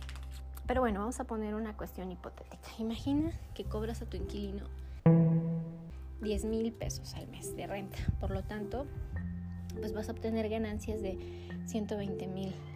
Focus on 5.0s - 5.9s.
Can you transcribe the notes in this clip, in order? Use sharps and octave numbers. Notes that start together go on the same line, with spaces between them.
E3